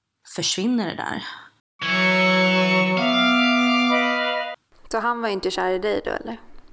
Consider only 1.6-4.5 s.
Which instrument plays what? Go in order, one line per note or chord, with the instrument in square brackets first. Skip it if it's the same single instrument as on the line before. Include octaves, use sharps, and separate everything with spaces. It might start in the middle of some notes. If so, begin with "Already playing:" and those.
[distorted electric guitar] E3 [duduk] F#3 [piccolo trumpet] C#6
[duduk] B3 [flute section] E5 [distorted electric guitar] F5 [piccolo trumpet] D6
[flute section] B4 D#5 B5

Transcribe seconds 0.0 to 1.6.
försvinner det där.